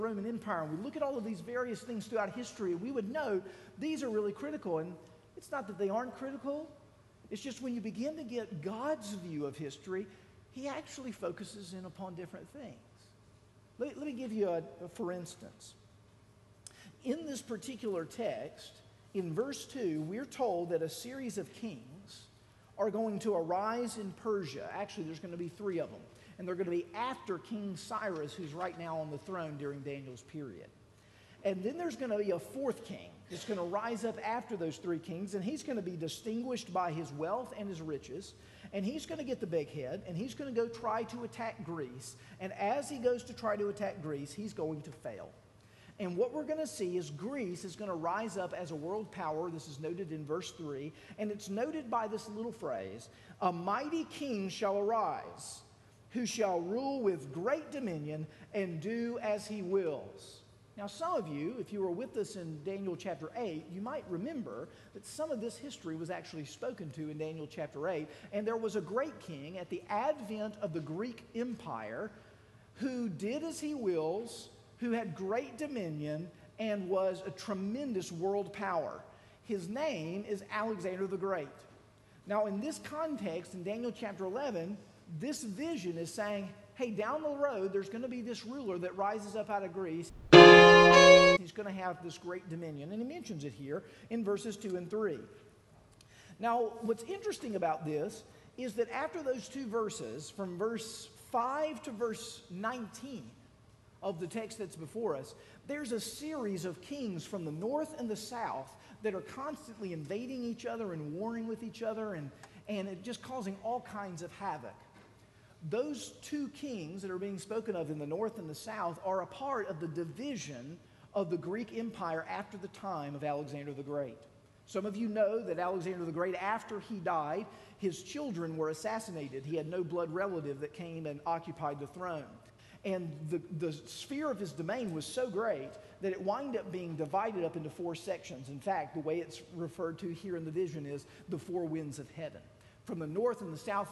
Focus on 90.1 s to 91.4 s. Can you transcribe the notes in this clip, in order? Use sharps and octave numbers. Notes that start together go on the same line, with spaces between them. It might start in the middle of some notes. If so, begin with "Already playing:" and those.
F3 F4 G#4 D5
C#5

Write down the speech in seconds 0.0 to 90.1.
Roman Empire. And we look at all of these various things throughout history, and we would note these are really critical. And it's not that they aren't critical, it's just when you begin to get God's view of history, He actually focuses in upon different things. Let, let me give you a, a for instance. In this particular text, in verse 2, we're told that a series of kings are going to arise in Persia. Actually, there's going to be three of them. And they're going to be after King Cyrus, who's right now on the throne during Daniel's period. And then there's going to be a fourth king that's going to rise up after those three kings, and he's going to be distinguished by his wealth and his riches. And he's going to get the big head, and he's going to go try to attack Greece. And as he goes to try to attack Greece, he's going to fail. And what we're going to see is Greece is going to rise up as a world power. This is noted in verse 3. And it's noted by this little phrase A mighty king shall arise, who shall rule with great dominion and do as he wills. Now, some of you, if you were with us in Daniel chapter 8, you might remember that some of this history was actually spoken to in Daniel chapter 8. And there was a great king at the advent of the Greek Empire who did as he wills who had great dominion and was a tremendous world power. His name is Alexander the Great. Now, in this context, in Daniel chapter 11, this vision is saying, hey, down the road, there's going to be this ruler that rises up out of Greece.